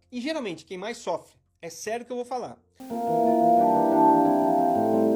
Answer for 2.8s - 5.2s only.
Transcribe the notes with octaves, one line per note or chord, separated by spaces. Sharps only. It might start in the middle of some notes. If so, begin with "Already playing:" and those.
Already playing: C4
A#3 F4
E3
A#3 F4
E3
G3 D4 G4
E3
G3 D4 G4
F3
C4 E4
F3
C4 E4
A2
G3 C4